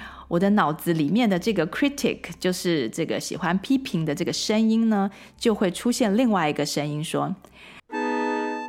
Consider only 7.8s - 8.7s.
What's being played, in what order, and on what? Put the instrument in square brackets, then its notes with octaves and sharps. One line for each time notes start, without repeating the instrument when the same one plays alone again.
[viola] B3 [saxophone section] D#4 G#4 [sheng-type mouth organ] A5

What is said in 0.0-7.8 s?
我的脑子里面的这个 critic，就是这个喜欢批评的这个声音呢，就会出现另外一个声音说